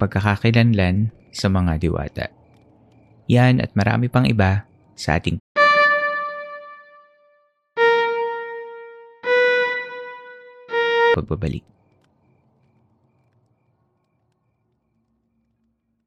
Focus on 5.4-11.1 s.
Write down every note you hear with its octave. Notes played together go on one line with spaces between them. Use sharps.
D5
A#4
B4
A#4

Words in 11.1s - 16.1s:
pagbabalik.